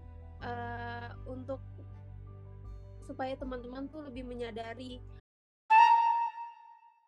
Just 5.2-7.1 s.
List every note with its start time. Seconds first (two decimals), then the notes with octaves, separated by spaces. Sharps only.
5.70 A5
5.78 A#5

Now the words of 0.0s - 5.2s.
uh, untuk supaya teman-teman tuh lebih menyadari